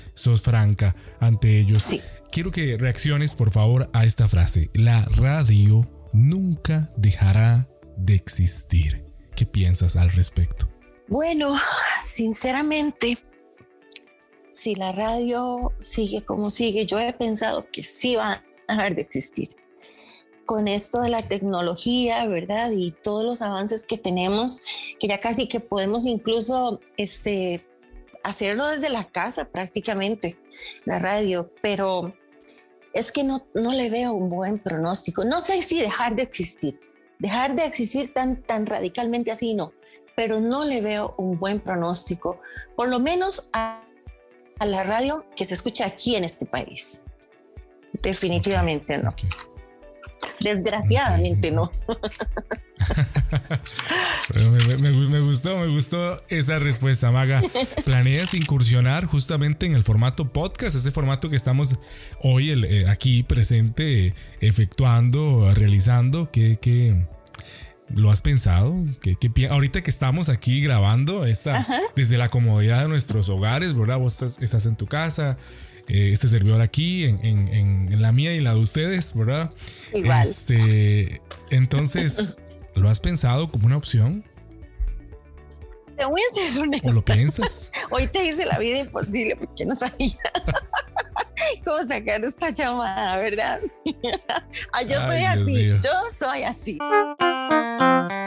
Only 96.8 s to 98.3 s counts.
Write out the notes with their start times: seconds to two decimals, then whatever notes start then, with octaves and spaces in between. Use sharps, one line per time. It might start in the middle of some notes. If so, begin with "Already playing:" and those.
Already playing: D4
96.91 G#4
97.21 C4 F4
97.50 A#3 D#4
97.80 F3 C4
98.10 G3